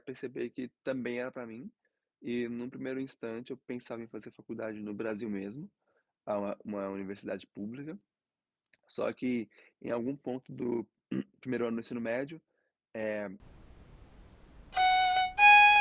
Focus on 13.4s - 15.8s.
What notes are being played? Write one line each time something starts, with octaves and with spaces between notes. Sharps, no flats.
F#5
G#5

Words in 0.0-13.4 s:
perceber que também era para mim, e num primeiro instante eu pensava em fazer faculdade no Brasil mesmo, uma uma universidade pública, só que em algum ponto do primeiro ano do ensino médio, eh,